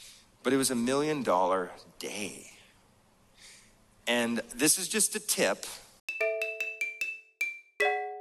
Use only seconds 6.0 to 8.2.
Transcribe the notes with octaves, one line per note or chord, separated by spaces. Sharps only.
E7
A4 E5 D7
E7
E7
D7
E7
D7
G#4 D5 F#5 B6